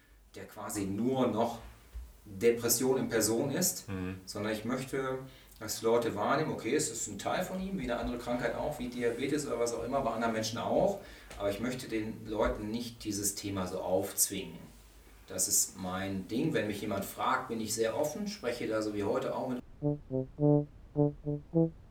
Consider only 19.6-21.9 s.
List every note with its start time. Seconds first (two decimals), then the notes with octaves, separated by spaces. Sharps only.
19.83 D3
20.11 C3
20.40 D3
20.97 D3
21.26 D3
21.55 E3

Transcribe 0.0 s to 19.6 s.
der quasi nur noch Depression in Person ist, sondern ich möchte, dass die Leute wahrnehmen, okay, es ist ein Teil von ihm, wie eine andere Krankheit auch, wie Diabetes oder was auch immer, bei anderen Menschen auch, aber ich möchte den Leuten nicht dieses Thema so aufzwingen. Das ist mein Ding. Wenn mich jemand fragt, bin ich sehr offen, spreche da so wie heute auch mit